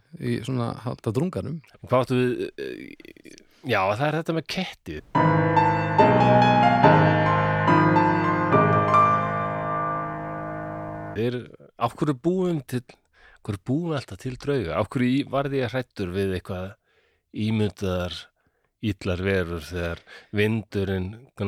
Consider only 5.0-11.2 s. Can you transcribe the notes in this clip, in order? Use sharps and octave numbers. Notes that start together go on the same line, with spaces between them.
G#1 G#2 E3 B5
A5
B1 B2 G#3 A5
G#5
G#5
F5
G#1 G#2 G#3 A5
C6
G#1 G#2 F3 B5
A5
C6
G#1 G#2 G#3 D6
D6
C6
D6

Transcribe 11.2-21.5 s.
Þeir, hverju búum til hverju búum alltaf til drauga? Af hverju í- varð ég hrættur við eitthvað ímyndaðar ítlar verur þegar vindurinn